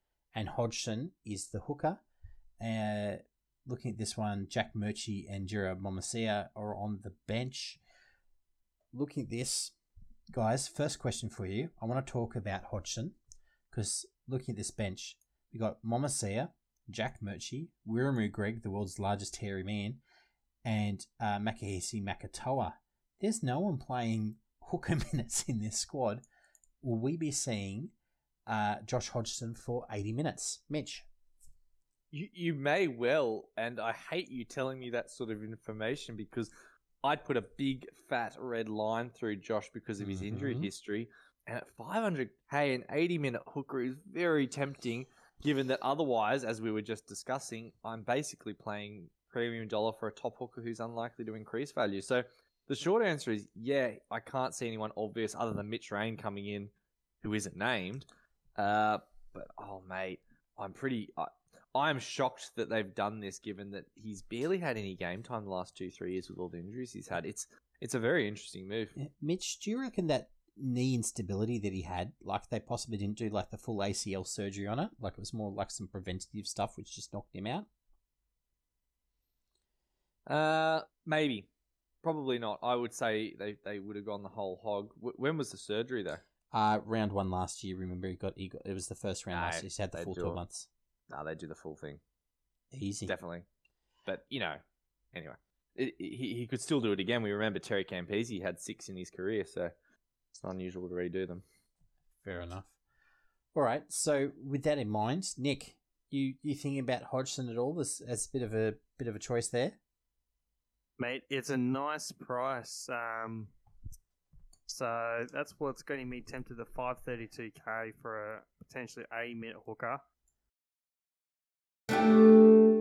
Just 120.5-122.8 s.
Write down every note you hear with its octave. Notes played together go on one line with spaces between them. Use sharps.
A3 D4 G4